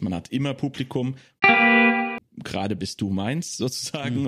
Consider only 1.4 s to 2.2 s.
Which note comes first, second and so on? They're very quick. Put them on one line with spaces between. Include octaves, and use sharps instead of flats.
G4 A#3 B4